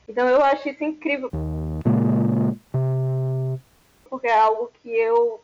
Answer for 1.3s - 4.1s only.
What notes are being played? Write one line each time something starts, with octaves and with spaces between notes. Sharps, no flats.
D#2
A#2 C#3 G#3 A#3
C3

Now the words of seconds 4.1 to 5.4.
porque é algo que eu